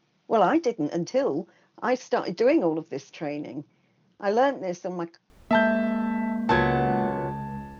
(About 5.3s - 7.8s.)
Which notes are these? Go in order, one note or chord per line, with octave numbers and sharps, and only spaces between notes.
G#3 A#3 E5 A5 G6
C#2 A#2 F#3 B3 A5 G#6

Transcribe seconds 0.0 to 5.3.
well, I didn't until I started doing all of this training. I learnt this on my